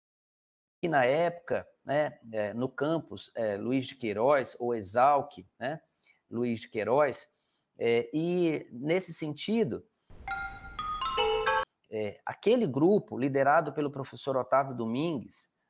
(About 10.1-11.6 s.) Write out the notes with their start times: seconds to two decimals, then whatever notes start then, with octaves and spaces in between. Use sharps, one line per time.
10.28 G5 F6
10.79 D#6
11.01 C6 E6
11.17 A4 B4 G#5 A#5 E7 F#7
11.46 C5 A5 C#6 E6 G6 G#6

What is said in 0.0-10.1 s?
que na época, né, é, no campus é, Luiz de Queiroz, ou Exalc, né, Luiz de Queiroz, é, e nesse sentido,